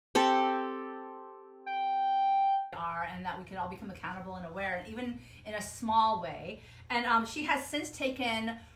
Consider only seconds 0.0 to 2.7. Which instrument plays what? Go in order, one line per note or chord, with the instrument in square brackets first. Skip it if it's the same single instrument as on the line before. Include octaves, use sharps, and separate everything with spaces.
[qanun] C4 G4 A4
[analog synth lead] G5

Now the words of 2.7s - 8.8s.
are, and that we can all become accountable and aware, and even in a small way. And um, she has since taken